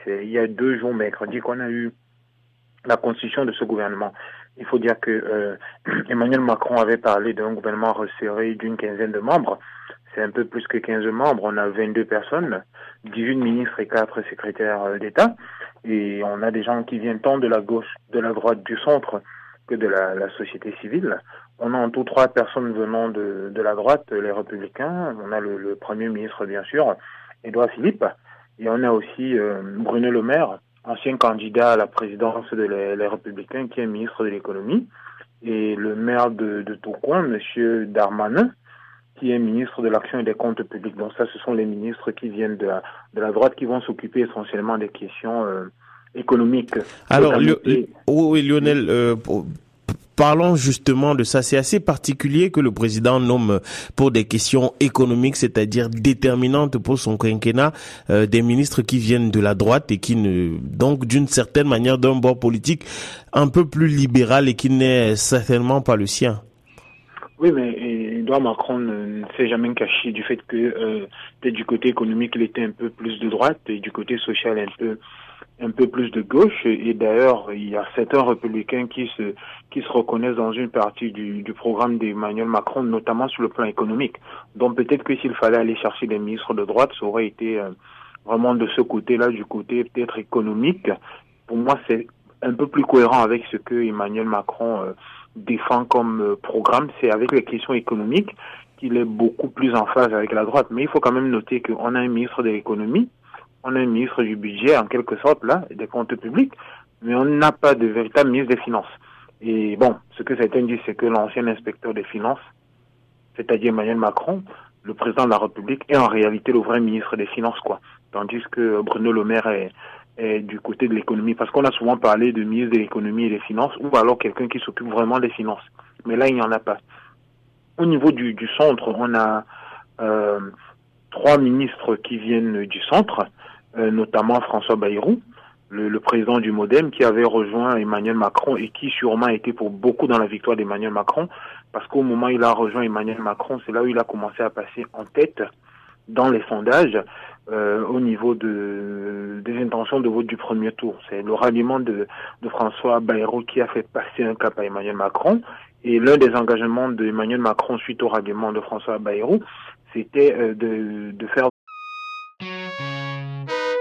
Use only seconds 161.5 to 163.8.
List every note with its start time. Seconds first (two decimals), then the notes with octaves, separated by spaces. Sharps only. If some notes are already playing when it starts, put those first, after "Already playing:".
161.69 D#6
162.42 F#3 C#5
162.80 C#3
163.48 D#4 B4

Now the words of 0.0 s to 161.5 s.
c'est il y a deux jours, mercredi, qu'on a eu la constitution de ce gouvernement. Il faut dire que euh, Emmanuel Macron avait parlé d'un gouvernement resserré d'une quinzaine de membres. C'est un peu plus que 15 membres. On a 22 personnes, 18 ministres et 4 secrétaires euh, d'État. Et on a des gens qui viennent tant de la gauche, de la droite, du centre que de la, la société civile. On a en tout trois personnes venant de, de la droite, les républicains. On a le, le, premier ministre, bien sûr, Édouard Philippe. Et on a aussi euh, Bruno Le Maire, ancien candidat à la présidence de les, républicains, qui est ministre de l'économie. Et le maire de, de Tourcoing, Monsieur Darmanin, qui est ministre de l'Action et des Comptes publics. Donc ça, ce sont les ministres qui viennent de la, de la droite qui vont s'occuper essentiellement des questions euh, économiques. Alors, oui, Lionel, euh, Parlons justement de ça. C'est assez particulier que le président nomme pour des questions économiques, c'est-à-dire déterminantes pour son quinquennat, euh, des ministres qui viennent de la droite et qui ne, donc d'une certaine manière d'un bord politique un peu plus libéral et qui n'est certainement pas le sien. Oui, mais Edouard Macron ne, s'est jamais caché du fait que euh, peut-être du côté économique, il était un peu plus de droite et du côté social un peu un peu plus de gauche. Et d'ailleurs, il y a certains républicains qui se qui se reconnaissent dans une partie du, du programme d'Emmanuel Macron, notamment sur le plan économique. Donc peut-être que s'il fallait aller chercher des ministres de droite, ça aurait été euh, vraiment de ce côté-là, du côté peut-être économique. Pour moi, c'est un peu plus cohérent avec ce que Emmanuel Macron euh, défend comme euh, programme, c'est avec les questions économiques qu'il est beaucoup plus en phase avec la droite. Mais il faut quand même noter qu'on a un ministre de l'économie, on a un ministre du budget en quelque sorte là, des comptes publics, mais on n'a pas de véritable ministre des Finances. Et bon, ce que certains disent, c'est que l'ancien inspecteur des Finances, c'est-à-dire Emmanuel Macron, le président de la République, est en réalité le vrai ministre des Finances, quoi. Tandis que Bruno Le Maire est, du côté de l'économie, parce qu'on a souvent parlé de ministre de l'économie et des finances, ou alors quelqu'un qui s'occupe vraiment des finances. Mais là, il n'y en a pas. Au niveau du, du centre, on a euh, trois ministres qui viennent du centre, euh, notamment François Bayrou, le, le, président du MoDem, qui avait rejoint Emmanuel Macron et qui sûrement a été pour beaucoup dans la victoire d'Emmanuel Macron, parce qu'au moment où il a rejoint Emmanuel Macron, c'est là où il a commencé à passer en tête dans les sondages euh, au niveau de, des intentions de vote du premier tour. C'est le ralliement de, de François Bayrou qui a fait passer un cap à Emmanuel Macron. Et l'un des engagements d'Emmanuel Macron suite au ralliement de François Bayrou, c'était euh, de, de, faire